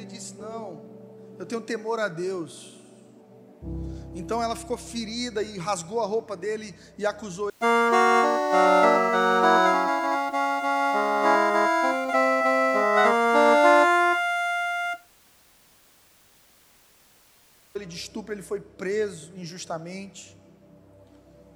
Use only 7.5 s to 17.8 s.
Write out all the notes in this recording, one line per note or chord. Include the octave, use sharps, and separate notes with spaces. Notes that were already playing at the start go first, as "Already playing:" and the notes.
A#3 F5
F#4 F5
D4
F#3 F5
A#3 E5
F#3 F#5
E4 F#5
F5
C#4
F5
C#4
F5
C#4 F5
C#4
G#3
E4
E4
C4
F5
C4 E5
C4
G#3
F#5
A#3 F5
D4
F4